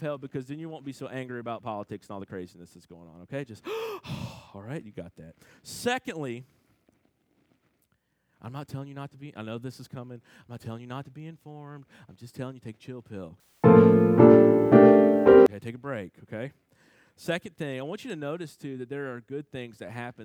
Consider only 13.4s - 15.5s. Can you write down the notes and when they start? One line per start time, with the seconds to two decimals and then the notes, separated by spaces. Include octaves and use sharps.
13.64 A2 F3 A#3 F4 A4
14.18 A#2 G3 D4 A4
14.72 A3 D4 G4 A#4
15.26 G3 C4 G4 A#4